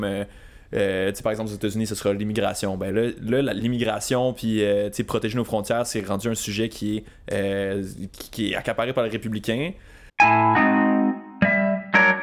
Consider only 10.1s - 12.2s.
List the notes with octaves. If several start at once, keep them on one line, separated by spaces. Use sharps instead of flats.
A2 E4 G#5
G#3 C4 D#4 F#4
G3 E5
F#3 G3 D4 A#4 C#5